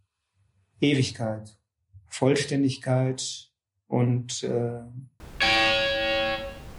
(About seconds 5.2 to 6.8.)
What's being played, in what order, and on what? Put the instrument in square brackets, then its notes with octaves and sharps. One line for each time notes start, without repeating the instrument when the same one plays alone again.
[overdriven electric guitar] C#5 G5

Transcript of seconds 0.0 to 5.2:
Ewigkeit, Vollständigkeit und äh,